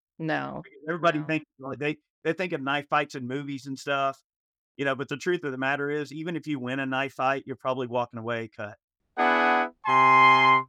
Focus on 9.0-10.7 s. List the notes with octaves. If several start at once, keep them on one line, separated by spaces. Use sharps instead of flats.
B3 D4 E4 G#4 F#5
C3 G#5 C6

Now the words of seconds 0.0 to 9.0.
No. Everybody No. thinks like they they think of knife fights in movies and stuff, you know, but the truth of the matter is, even if you win a knife fight, you're probably walking away cut.